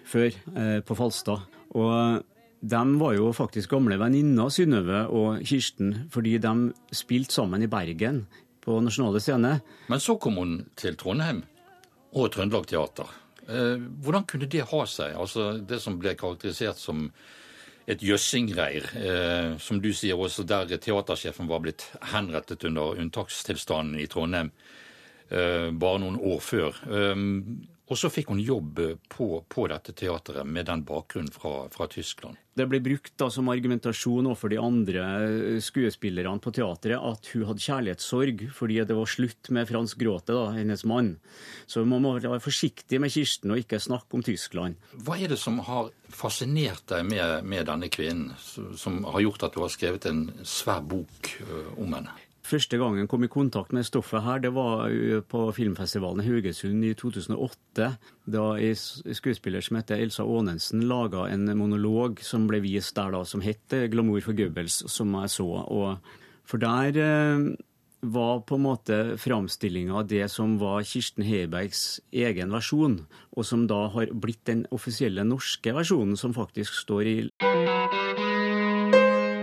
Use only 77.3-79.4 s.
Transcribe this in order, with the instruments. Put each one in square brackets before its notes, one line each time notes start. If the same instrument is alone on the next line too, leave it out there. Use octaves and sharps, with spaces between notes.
[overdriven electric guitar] G3 [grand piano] B4
[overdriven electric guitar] F3
F#3
G3
G#3
[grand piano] C5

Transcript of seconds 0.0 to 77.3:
før eh, på Falstad. Og de var jo faktisk gamle venninner, Synnøve og Kirsten, fordi de spilte sammen i Bergen på Nasjonale Scene. Men så kom hun til Trondheim og Trøndelag Teater. Eh, hvordan kunne det ha seg? Altså Det som ble karakterisert som et jøssingreir, eh, som du sier også, der teatersjefen var blitt henrettet under unntakstilstanden i Trondheim. Eh, bare noen år før. Og så fikk hun jobb på, på dette teateret med den bakgrunnen fra, fra, Tyskland. Det ble brukt da som argumentasjon overfor de andre skuespillerne på teatret at hun hadde kjærlighetssorg fordi det var slutt med Frans Gråte, da, hennes mann. Så man må være forsiktig med Kirsten og ikke snakke om Tyskland. Hva er det som har fascinert deg med, med denne kvinnen, som har gjort at du har skrevet en svær bok eh, om henne? Første gangen kom i kontakt med stoffet her, det var på filmfestivalen i Haugesund i 2008. Da en skuespiller som heter Elsa Aanensen laga en monolog som ble vist der, da, som het 'Glamour for Goebbels', som jeg så. Og for der eh, var på en måte framstillinga av det som var Kirsten Heibergs egen versjon, og som da har blitt den offisielle norske versjonen, som faktisk står i